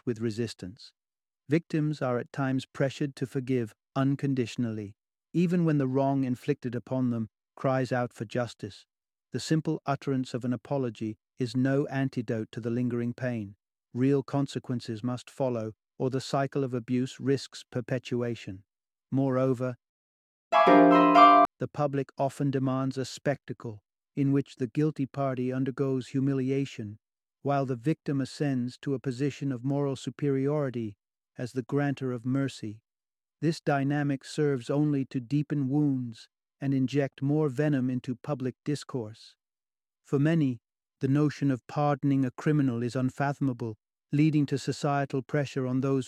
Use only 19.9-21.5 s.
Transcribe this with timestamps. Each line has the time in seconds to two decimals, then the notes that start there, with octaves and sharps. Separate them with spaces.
20.52 E5 F5 G#5 B5 C#6 D6
20.66 F3 D4 D#4 G4 A#4 C5
20.91 D#5 B5 C6 E6
21.14 E5 F5 G5 B5 C6 D6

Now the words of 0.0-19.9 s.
with resistance, Victims are at times pressured to forgive unconditionally, even when the wrong inflicted upon them cries out for justice. the simple utterance of an apology is no antidote to the lingering pain. Real consequences must follow, or the cycle of abuse risks perpetuation. Moreover,